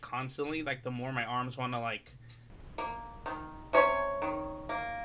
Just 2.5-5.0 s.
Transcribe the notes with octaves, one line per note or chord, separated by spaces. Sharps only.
A#3
D#3
C3 C#4 C#5
D#3
A#3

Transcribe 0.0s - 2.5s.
constantly, like the more my arms want to like,